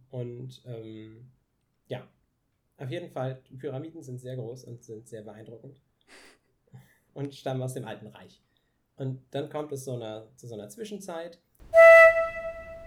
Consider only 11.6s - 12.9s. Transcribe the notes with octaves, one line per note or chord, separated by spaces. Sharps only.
E5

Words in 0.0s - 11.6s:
Und ähm, ja, auf jeden Fall, die Pyramiden sind sehr groß und sind sehr beeindruckend. Und stammen aus dem Alten Reich. Und dann kommt es so einer, zu so einer Zwischenzeit